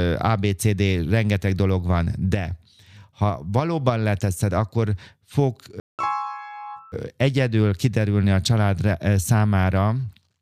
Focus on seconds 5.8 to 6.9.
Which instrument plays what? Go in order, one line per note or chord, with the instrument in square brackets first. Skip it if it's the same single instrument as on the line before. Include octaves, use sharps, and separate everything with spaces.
[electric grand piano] G#5 C6 C#6 E6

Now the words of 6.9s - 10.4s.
egyedül kiderülni a család számára,